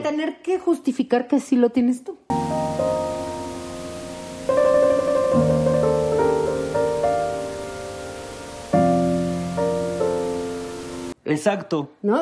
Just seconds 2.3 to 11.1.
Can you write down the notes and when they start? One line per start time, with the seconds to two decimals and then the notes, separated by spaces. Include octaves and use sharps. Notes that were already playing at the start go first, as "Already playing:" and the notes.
Already playing: F2 D#3 A#3 G5 A#5
2.50 D#5 G5
2.79 C5 D#5
4.49 C5
4.57 D5
4.65 C5
4.74 D5
4.83 C5
4.90 D5
4.99 C5
5.07 D5
5.15 C5
5.24 D5
5.32 D#2 D#3 A#3 C5
5.41 D5
5.49 C5
5.57 D5
5.66 C5
5.74 D5
5.83 A4 C5
6.12 A4
6.18 G4 A#4
6.46 A4 C5
6.74 A#4 D5
7.03 D5 F5
8.73 F2 C3 F3 D5 F5
9.57 A#4 D5
10.00 A4 C5